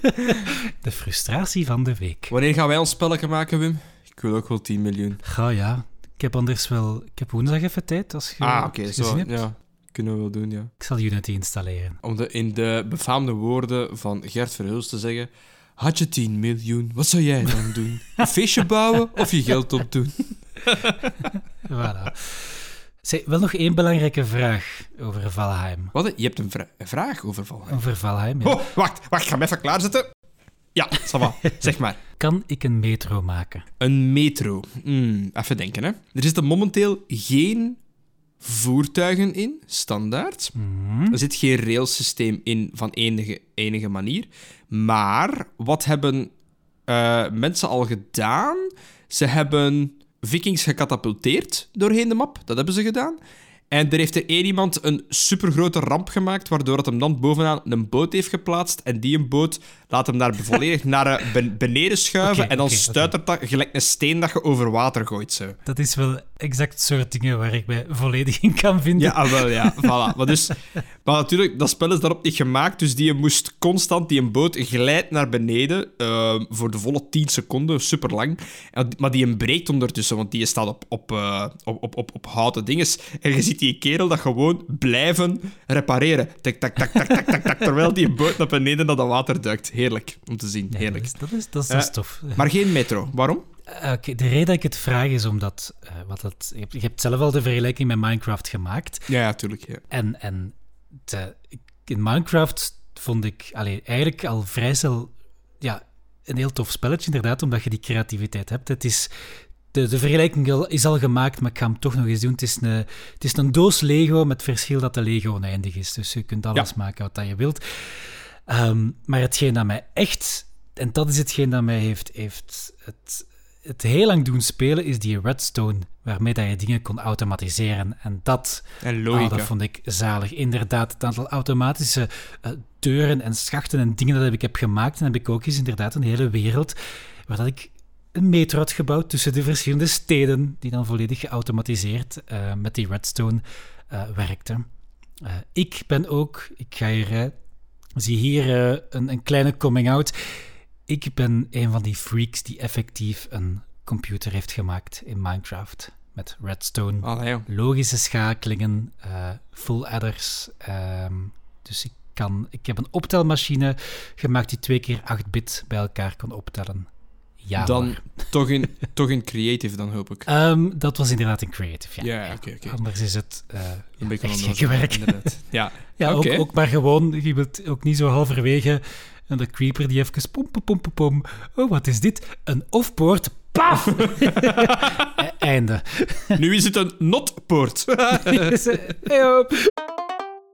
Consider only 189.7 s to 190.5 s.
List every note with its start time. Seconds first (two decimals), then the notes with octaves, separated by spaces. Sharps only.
189.77 D#4
189.88 E4
189.98 F4
190.09 F#4
190.19 G4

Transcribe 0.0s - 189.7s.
De frustratie van de week. Wanneer gaan wij ons spelletje maken, Wim? Ik wil ook wel 10 miljoen. Ga ja. Ik heb anders wel... Ik heb woensdag even tijd, als je, Ah, oké, zo. hebt. Ja, kunnen we wel doen, ja. Ik zal Unity installeren. Om de, in de befaamde woorden van Gert Verhulst te zeggen... Had je 10 miljoen, wat zou jij dan doen? Een feestje bouwen of je geld opdoen? Voilà. Zeg, wel nog één belangrijke vraag over Valheim. Wat? Je hebt een, vra- een vraag over Valheim. Over Valheim, ja. Oh, wacht, wacht, ik ga hem even klaarzetten. Ja, ça va. zeg maar. Kan ik een metro maken? Een metro. Hmm, even denken, hè. Er zitten momenteel geen voertuigen in, standaard. Mhm. Er zit geen railsysteem in van enige, enige manier. Maar wat hebben eh, mensen al gedaan? Ze hebben vikings gecatapulteerd doorheen de map. Dat hebben ze gedaan. En er heeft er één iemand een supergrote ramp gemaakt, waardoor dat hem dan bovenaan een boot heeft geplaatst. En die een boot laat hem daar volledig naar eh, ben- beneden schuiven. En dan oké, stuitert dat gelijk een steen dat je over water gooit. Zo. Dat is wel exact soort dingen waar ik mij volledig in kan vinden. Ja, ah, wel, ja. Voilà. Maar, dus, maar natuurlijk, dat spel is daarop niet gemaakt. Dus die moest constant, die een boot glijdt naar beneden. eh, voor de volle 10 seconden, super lang. Maar die breekt ondertussen, want die staat op, op, eh, op, op, op, op houten dinges. En je ziet die kerel dat gewoon blijven repareren. Tak, tak, tak, tak, tak, tak, tak, terwijl die boot naar beneden naar dat water duikt. Heerlijk om te zien. Ja, Heerlijk. Dat is, dat is, dat is, Ja. dat is tof. Maar geen metro. Waarom? Eh, de reden dat ik het vraag is omdat... eh, wat het, je, hebt, je hebt zelf al de vergelijking met Minecraft gemaakt. Ja, ja, tuurlijk. Ja. En, en de- in Minecraft vond ik allee, eigenlijk al vrij snel ja, een heel tof spelletje, inderdaad, omdat je die creativiteit hebt. Het is, de, de vergelijking is al gemaakt, maar ik ga hem toch nog eens doen. Het is een, het is een doos Lego met het verschil dat de Lego oneindig is. Dus je kunt alles maken wat dat je wilt. Ehm, maar hetgeen dat mij echt, en dat is hetgeen dat mij heeft, heeft het, het heel lang doen spelen, is die redstone, waarmee dat je dingen kon automatiseren. En dat En Ah, dat vond ik zalig. Inderdaad, het aantal automatische eh, deuren en schachten en dingen dat ik heb gemaakt. En heb ik ook eens inderdaad een hele wereld waar dat ik een metro had gebouwd tussen de verschillende steden, die dan volledig geautomatiseerd eh, met die redstone eh werkte. Ik ben ook, ik ga hier, zie hier een, een kleine coming-out. Ik ben een van die freaks die effectief een computer heeft gemaakt in Minecraft met redstone Allee, logische schakelingen, eh, full adders. ehm, dus ik, kan, ik heb een optelmachine gemaakt die twee keer 8 bit bij elkaar kon optellen. Ja, Dan toch in, toch in creative, dan hoop ik. Ehm, dat was inderdaad in creative, ja. Ja, oké, oké. Anders is het eh, Een beetje echt gekke werk. inderdaad. Ja, Ja, ook, ook maar gewoon, je wilt ook niet zo halverwege en de creeper die even pom, pom, pom, pom, pom. Oh, wat is dit? Een offboard. Paf! E- Einde. nu is het een notpoort.